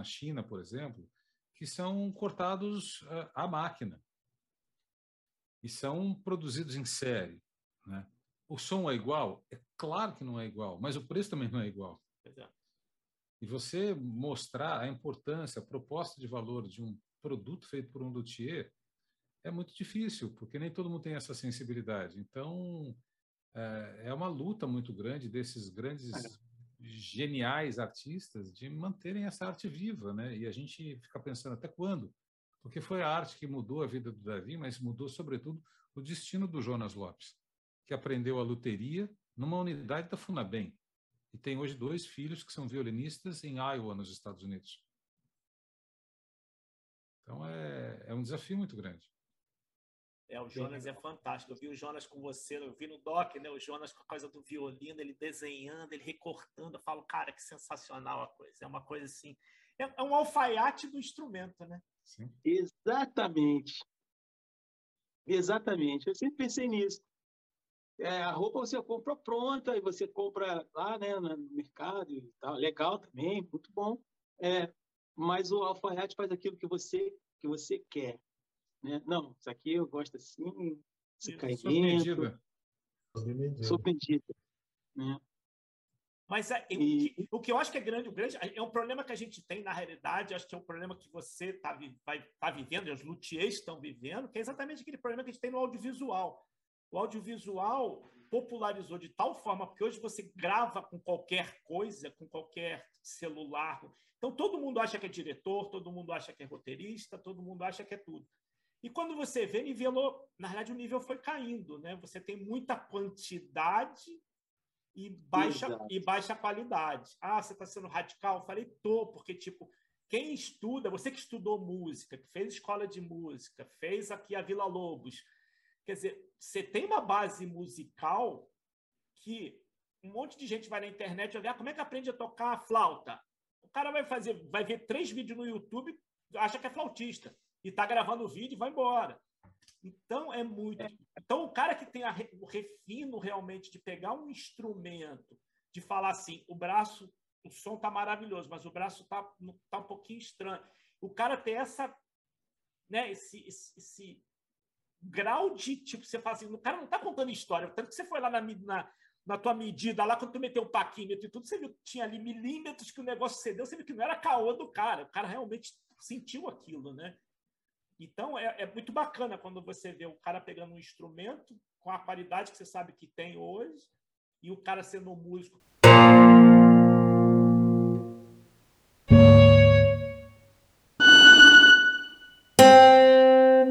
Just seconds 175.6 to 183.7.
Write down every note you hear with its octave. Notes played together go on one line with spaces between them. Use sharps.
A#2 F3
D2 G#2 A#3 C#5
F#6
C4